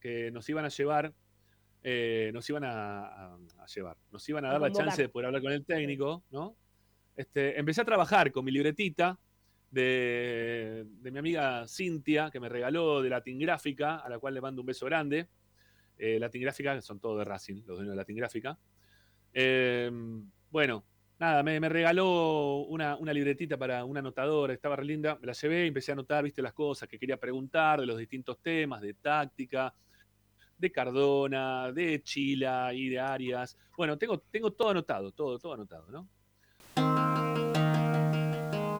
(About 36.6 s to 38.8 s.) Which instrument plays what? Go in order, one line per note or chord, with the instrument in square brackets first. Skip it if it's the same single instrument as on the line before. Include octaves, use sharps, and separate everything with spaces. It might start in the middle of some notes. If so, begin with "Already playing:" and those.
[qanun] D#3 C4
A#3
A#3
A#3
D#3 D#4
A#3
D#3
A#3
D#3
G#3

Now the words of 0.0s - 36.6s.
que nos iban a llevar eh, nos iban a, llevar, nos iban a dar la chance de poder hablar con el técnico, ¿no? Este, empecé a trabajar con mi libretita de, mi amiga Cintia, que me regaló de Latin Gráfica, a la cual le mando un beso grande. Eh, Latin Gráfica, son todos de Racing, los dueños de Latin Gráfica. Eh, bueno, nada, me, regaló una, una, libretita para un anotador, estaba re linda, me la llevé, empecé a anotar, viste, las cosas que quería preguntar de los distintos temas, de táctica, de Cardona, de Chila y de Arias. Bueno, tengo, tengo todo anotado, todo, todo anotado, ¿no?